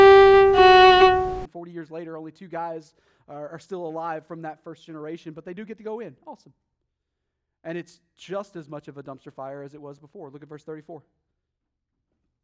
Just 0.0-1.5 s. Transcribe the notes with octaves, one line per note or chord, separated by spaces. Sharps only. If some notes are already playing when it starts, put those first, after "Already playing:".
Already playing: G4
F#4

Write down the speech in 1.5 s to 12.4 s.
40 years later, only two guys are, are still alive from that first generation, but they do get to go in. Awesome. And it's just as much of a dumpster fire as it was before. Look at verse 34.